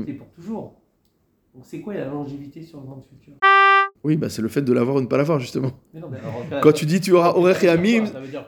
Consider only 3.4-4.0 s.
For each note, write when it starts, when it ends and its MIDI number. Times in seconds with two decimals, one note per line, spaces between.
3.43 3.82 67